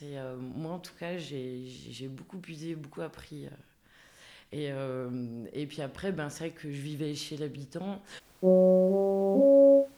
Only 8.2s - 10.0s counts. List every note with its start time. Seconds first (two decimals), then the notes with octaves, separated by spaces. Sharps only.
8.43 F#3
8.89 G3
9.36 C#4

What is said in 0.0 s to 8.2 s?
Et moi, en tout cas, j'ai beaucoup puisé, beaucoup appris et, euh, et puis après, ben, c'est vrai que je vivais chez l'habitant.